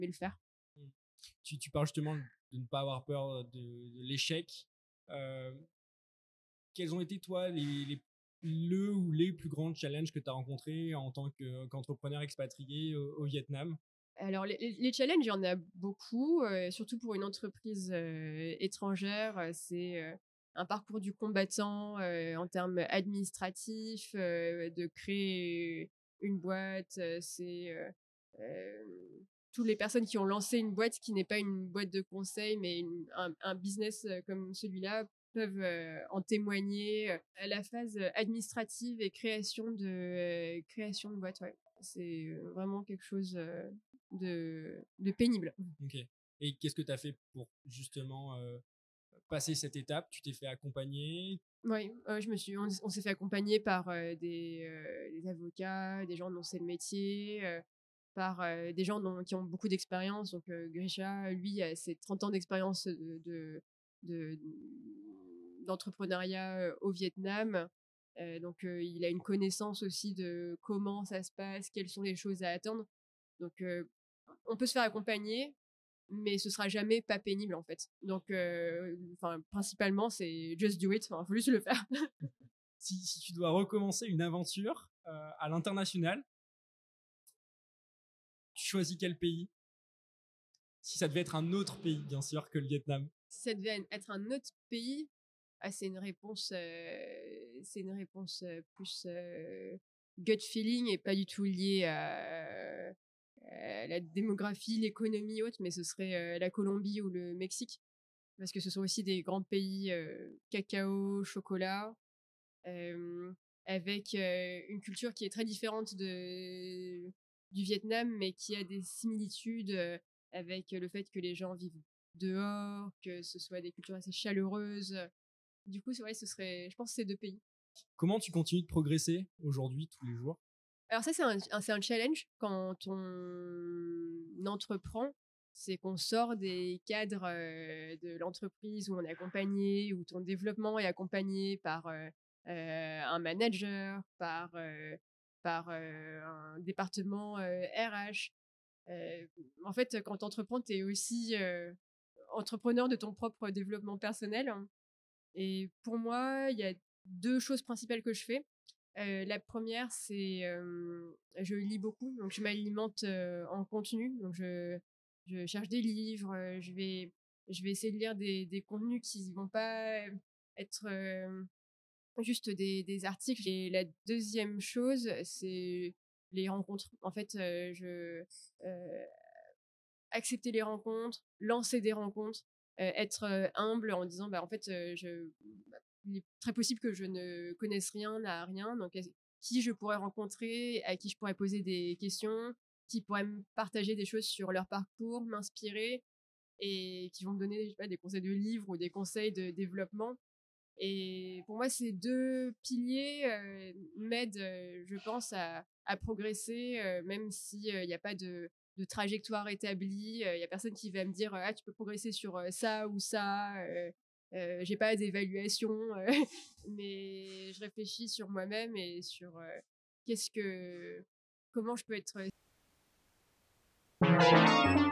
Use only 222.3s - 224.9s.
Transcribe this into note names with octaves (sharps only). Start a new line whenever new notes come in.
C#3 E3 F3
A#4 B4 F5 G#5 A5 B5
E3 A3 C4 D4 D#4
F5 A#5 C#6 D#6
F#2 C#4 E7
D4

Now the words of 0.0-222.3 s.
mais le faire. Mmh. Tu, tu parles justement de ne pas avoir peur de, l'échec. Euh, quels ont été, toi, les, le ou les plus grands challenges que tu as rencontrés en tant qu'entrepreneur expatrié au, Vietnam? Alors les, challenges, il y en a beaucoup, surtout pour une entreprise étrangère. c'est un parcours du combattant en termes administratifs, de créer une boîte, c'est toutes les personnes qui ont lancé une boîte qui n'est pas une boîte de conseil, mais un, business comme celui-là peuvent en témoigner. la phase administrative et création de création de boîte, ouais. c'est vraiment quelque chose de, de pénible. Ok. Et qu'est-ce que tu as fait pour justement passer cette étape? Tu t'es fait accompagner? Oui, je me suis, on, s'est fait accompagner par des, des, avocats, des gens dont c'est le métier, par des gens dont, qui ont beaucoup d'expérience. Donc Grisha, lui, a ses 30 ans d'expérience de, de, d'entrepreneuriat au Vietnam. donc il a une connaissance aussi de comment ça se passe, quelles sont les choses à attendre. Donc on peut se faire accompagner, mais ce sera jamais pas pénible en fait. Donc, euh, enfin, principalement, c'est just do it. Enfin, faut juste le faire. si, si, tu dois recommencer une aventure euh, à l'international, tu choisis quel pays? Si ça devait être un autre pays, bien sûr, que le Vietnam. Si ça devait être un autre pays, ah, c'est une réponse, euh, c'est une réponse plus gut feeling et pas du tout liée à la démographie, l'économie haute, mais ce serait euh, la Colombie ou le Mexique, parce que ce sont aussi des grands pays euh, cacao, chocolat, avec une culture qui est très différente du Vietnam, mais qui a des similitudes avec le fait que les gens vivent dehors, que ce soit des cultures assez chaleureuses. Du coup, c'est vrai, ce serait, je pense, ces deux pays. Comment tu continues de progresser aujourd'hui, tous les jours? Alors ça, c'est un, challenge quand on entreprend, c'est qu'on sort des cadres de l'entreprise où on est accompagné, où ton développement est accompagné par un manager, par, par un département RH. en fait, quand tu entreprends, tu es aussi entrepreneur de ton propre développement personnel. Hein. Et pour moi, il y a deux choses principales que je fais. Euh, la première, c'est je lis beaucoup, donc je m'alimente en contenu. Donc je, cherche des livres, je vais je vais essayer de lire des, contenus qui vont pas être juste des, articles. Et la deuxième chose, c'est les rencontres. En fait, accepter les rencontres, lancer des rencontres, être humble en disant bah en fait je il est très possible que je ne connaisse rien à rien. Donc, qui je pourrais rencontrer, à qui je pourrais poser des questions, qui pourraient me partager des choses sur leur parcours, m'inspirer et qui vont me donner des conseils de livres ou des conseils de développement. Et pour moi, ces deux piliers euh, m'aident, euh, je pense, à, progresser, euh, même s'il n'y a pas de, de, trajectoire établie. Il n'y a personne qui va me dire ah tu peux progresser sur ça ou ça. Euh, j'ai pas d'évaluation, mais je réfléchis sur moi-même et sur qu'est-ce que, comment je peux être